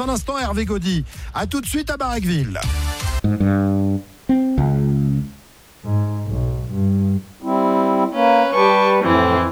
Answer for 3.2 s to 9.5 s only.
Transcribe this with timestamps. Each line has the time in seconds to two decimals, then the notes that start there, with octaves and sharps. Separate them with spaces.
3.24 G#2
3.40 G2
4.29 C4
4.58 C#2
5.85 G#2
6.26 B1
6.72 G2
7.42 G3 C4 E4
8.13 A#3 C#4 B4
8.53 G3 G4 B4 A5 C#6
9.01 F2 A2 E3 C4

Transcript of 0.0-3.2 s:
un instant, Hervé Gaudy. Tout de suite à Barraqueville.